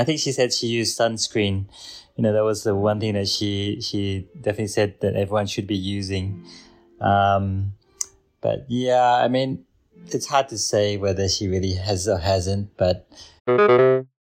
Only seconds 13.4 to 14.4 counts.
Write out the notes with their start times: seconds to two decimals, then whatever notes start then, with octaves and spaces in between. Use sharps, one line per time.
13.48 B2
13.58 G#3
13.68 B2
13.78 C3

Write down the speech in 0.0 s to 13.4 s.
I think she said she used sunscreen. You know, that was the one thing that she she definitely said that everyone should be using. Um, but yeah, I mean, it's hard to say whether she really has or hasn't. But